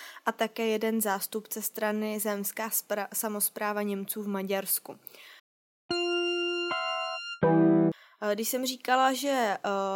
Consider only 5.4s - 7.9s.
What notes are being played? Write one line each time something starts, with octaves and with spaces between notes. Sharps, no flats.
F4 F6
E5 F#5 C6
E3 G3 B3 G6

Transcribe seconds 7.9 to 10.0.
Když jsem říkala, že